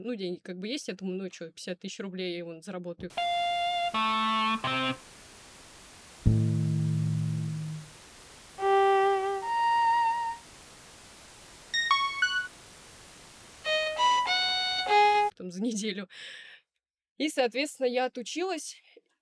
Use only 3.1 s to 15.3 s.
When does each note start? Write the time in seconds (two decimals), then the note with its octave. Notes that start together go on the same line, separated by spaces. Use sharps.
3.18 F5
3.94 A3
4.64 C3 C4
6.26 A2 D#3
8.61 G4
9.47 A#5
11.74 A#6
11.91 C#6
12.22 F#6
13.65 D#5
13.98 B5
14.27 F#5
14.88 G#4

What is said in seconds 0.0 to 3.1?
Ну, деньги как бы есть, я думаю, ну что, 50 тысяч рублей, я вон заработаю